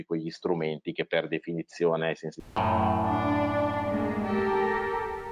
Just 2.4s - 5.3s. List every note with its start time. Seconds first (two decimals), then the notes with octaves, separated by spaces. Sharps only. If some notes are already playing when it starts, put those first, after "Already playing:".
2.56 F#2 A2
3.04 D4
3.89 G#3 A#3
4.26 G4 A4 A#4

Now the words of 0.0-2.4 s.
quegli strumenti che per definizione, ai sensi